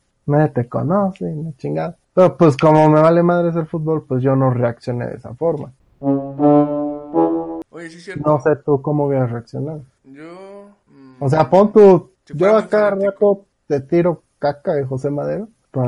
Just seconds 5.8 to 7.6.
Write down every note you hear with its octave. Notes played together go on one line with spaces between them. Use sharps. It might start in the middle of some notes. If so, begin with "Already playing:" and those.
C#3
D3
E2 E3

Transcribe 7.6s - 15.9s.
Oye, sí cierto. No sé tú cómo hubieras reaccionado. Yo... mm, O sea, pon tu, Si yo rato te tiro caca de José Madero, pero